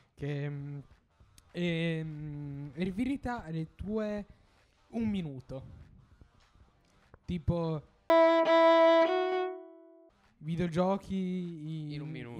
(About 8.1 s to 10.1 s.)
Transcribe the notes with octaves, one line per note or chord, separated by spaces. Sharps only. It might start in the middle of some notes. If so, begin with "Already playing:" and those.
Already playing: E4
E4
F#4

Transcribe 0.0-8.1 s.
che è mm, è riferita alle tue un minuto. Tipo